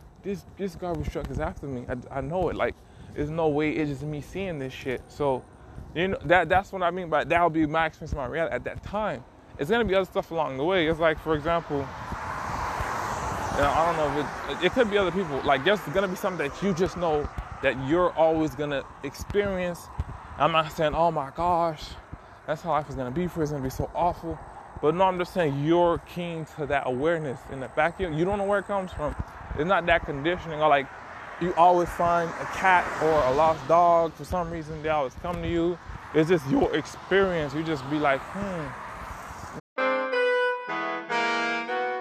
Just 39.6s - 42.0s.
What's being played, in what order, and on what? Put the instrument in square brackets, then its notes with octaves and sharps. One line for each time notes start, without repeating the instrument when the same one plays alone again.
[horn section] G#3 C4 D4
B4
E3 G#3 A3 B3
E3 G#3 A#3
B3 F#4